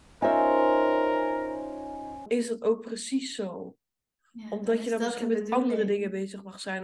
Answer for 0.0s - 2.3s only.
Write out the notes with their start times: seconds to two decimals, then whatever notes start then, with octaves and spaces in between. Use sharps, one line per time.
0.22 C#4 D#4 F4 A#4 C5 E5 G#5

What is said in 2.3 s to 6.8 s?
is dat ook precies zo. Ja, Omdat je dan misschien met andere dingen bezig mag zijn